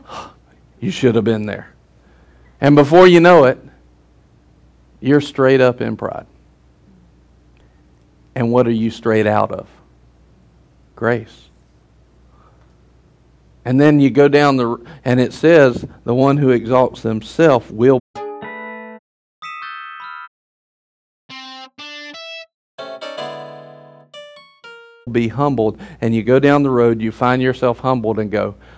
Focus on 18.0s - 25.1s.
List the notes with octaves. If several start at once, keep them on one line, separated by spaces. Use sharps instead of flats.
D4 G#4
A3 B4
D#6 E6 B6 C#7 D#7 E7
C#6 E6 F#6 G6 A6 G7
B5 E6 F6
C4
D4
E5
C3 A3 C#4
C#4 D#4 A4 C#5 D5
D3 G#3 B3 E4 D5 C6
D5
C#6
A#4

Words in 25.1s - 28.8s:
be humbled. And you go down the road, you find yourself humbled and go,